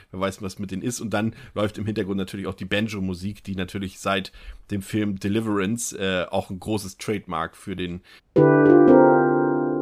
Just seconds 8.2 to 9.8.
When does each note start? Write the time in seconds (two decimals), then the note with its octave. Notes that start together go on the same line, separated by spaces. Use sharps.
8.36 D3 D4 E4 G4 B4
8.66 F4 G4
8.88 C4 A#4